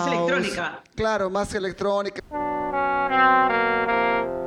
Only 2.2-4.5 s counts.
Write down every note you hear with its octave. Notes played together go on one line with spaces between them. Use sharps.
B2 F#3 D4
C#4
B2 F#3 C4
A#3
C3 F3 A#3